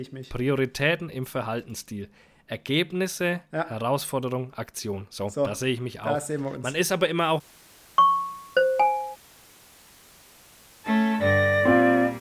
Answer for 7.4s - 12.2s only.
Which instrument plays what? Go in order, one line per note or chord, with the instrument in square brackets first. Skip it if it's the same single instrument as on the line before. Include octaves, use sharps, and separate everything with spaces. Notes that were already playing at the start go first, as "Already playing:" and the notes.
[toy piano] C#6
C5
G#5
[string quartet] A3 C#4 A4
[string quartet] G2 D3 A#6 [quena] D5
[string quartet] A#2 G3 [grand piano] C4 F4